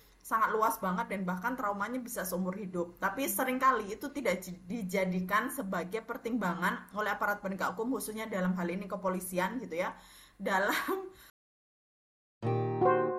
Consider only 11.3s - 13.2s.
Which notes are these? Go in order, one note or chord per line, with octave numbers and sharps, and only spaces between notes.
A#2 D#3 G4
F#4 C5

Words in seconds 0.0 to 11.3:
sangat luas banget dan bahkan traumanya bisa seumur hidup. Tapi sering kali itu tidak dijadikan sebagai pertimbangan oleh aparat penegak hukum khususnya dalam hal ini kepolisian gitu ya dalam